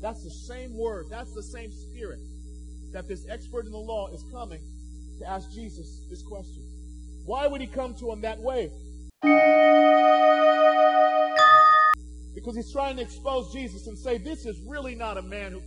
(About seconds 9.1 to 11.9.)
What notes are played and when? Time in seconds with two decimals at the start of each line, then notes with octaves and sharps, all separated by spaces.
9.23 D4 D#5 F#5 C#7
11.36 D#6 A6 A#6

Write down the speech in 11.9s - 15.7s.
Because he's trying to expose Jesus and say, this is really not a man who